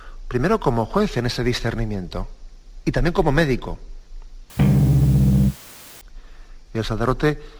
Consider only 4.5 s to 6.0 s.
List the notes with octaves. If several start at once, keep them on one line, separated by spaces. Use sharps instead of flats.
C2 D3 D#3 G3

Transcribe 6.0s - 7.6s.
Y el sacerdote,